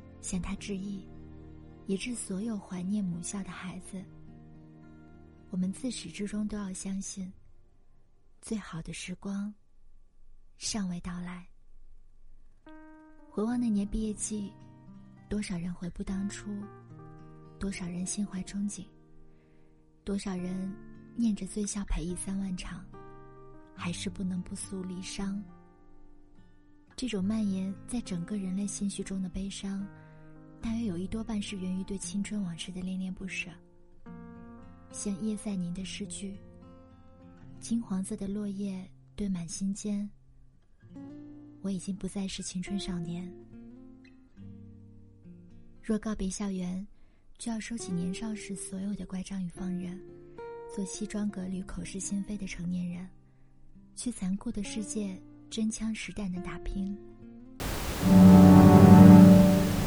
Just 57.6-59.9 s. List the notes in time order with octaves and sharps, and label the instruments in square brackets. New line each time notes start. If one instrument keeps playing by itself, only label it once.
[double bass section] G#1 F#2 D3 F#3 G3